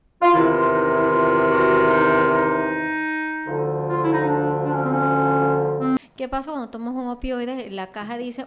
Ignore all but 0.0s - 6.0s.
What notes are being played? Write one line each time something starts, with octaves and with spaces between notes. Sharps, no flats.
F4
E2 C3 D#3 E4
F4
D#4
E4
F4
F#4
D#4
D#4
D2 D3 F3
F4
E4
D#4
D4
D4
C#4
C4
C#4
C4